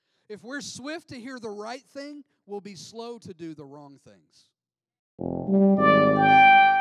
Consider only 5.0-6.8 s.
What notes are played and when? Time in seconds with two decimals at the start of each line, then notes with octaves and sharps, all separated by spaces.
5.18 F1
5.47 G3
5.78 G#1 D5
6.16 G5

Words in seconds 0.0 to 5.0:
If we're swift to hear the right thing, we'll be slow to do the wrong things.